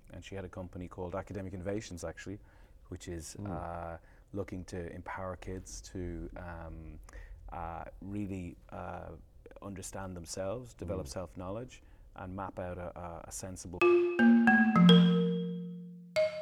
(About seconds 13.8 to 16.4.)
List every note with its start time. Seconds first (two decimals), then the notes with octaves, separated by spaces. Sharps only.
13.81 F4
14.19 A#3
14.47 A3
14.76 F3
14.89 A#4
16.16 D#5